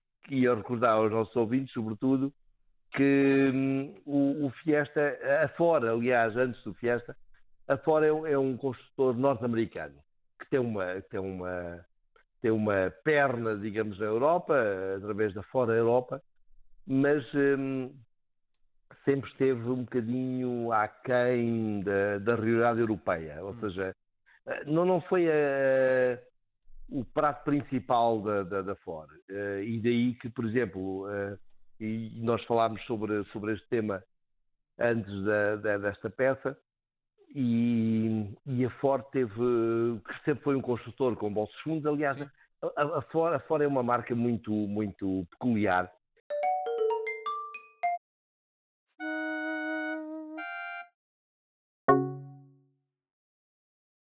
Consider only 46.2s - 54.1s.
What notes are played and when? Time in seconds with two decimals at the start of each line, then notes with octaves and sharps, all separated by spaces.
46.30 D5
46.43 F#5
46.66 A#4
46.78 A4
46.90 A#5
47.07 C7
47.26 D6
47.54 D#7
47.83 F5
49.00 D#4 F#5
50.38 F5 G5
51.88 C#3 F#4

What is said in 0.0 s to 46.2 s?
e a recordar aos nossos ouvintes, sobretudo, que um, o, o, Fiesta, a Fora, aliás, antes do Fiesta, a Fora é um, é um construtor norte-americano que tem uma, tem, uma, tem uma perna, digamos, na Europa, através da Fora Europa, mas um, sempre esteve um bocadinho aquém da, da realidade europeia. Ou hum. seja, eh, não, não foi a, eh, o prato principal da, da, da Ford. Uh, e daí que, por exemplo, uh, e nós falámos sobre, sobre este tema antes da, da, desta peça, e, e, a Ford teve, que sempre foi um construtor com bolsos fundos, aliás, a, a, Ford, a Ford é uma marca muito, muito peculiar,